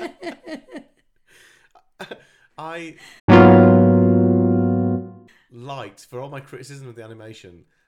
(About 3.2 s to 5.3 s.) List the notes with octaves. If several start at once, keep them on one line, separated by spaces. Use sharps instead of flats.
G#2 F#3 A#3 B3 F4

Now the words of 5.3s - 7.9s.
liked for all my criticism of the animation.